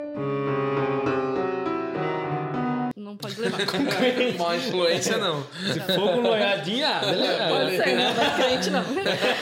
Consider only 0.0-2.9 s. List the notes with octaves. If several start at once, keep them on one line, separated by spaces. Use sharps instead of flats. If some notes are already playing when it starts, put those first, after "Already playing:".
Already playing: D4
C#3 G#3
C3
C3
C3
F#3
E4
D#3 F#3
D3
D#3 B3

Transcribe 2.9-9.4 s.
não pode levar." Má influência não. Se for com loiadinha, ah, beleza. Pode ser, não vai crente, não.